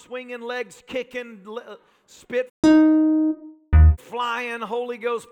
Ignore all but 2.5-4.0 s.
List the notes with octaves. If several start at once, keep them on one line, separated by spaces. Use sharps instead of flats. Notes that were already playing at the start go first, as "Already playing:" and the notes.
D#4
D#2